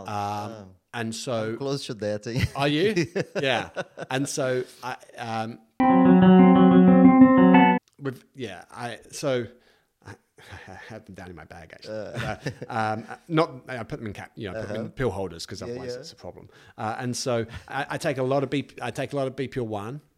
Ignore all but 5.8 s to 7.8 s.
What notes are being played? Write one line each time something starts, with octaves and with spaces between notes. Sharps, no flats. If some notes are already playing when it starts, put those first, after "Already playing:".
Already playing: C4 G5 B5
F#3
F#3
F#3
C4
F#3
F#3
C4
C4
C4
F#3
B3 F#5 A5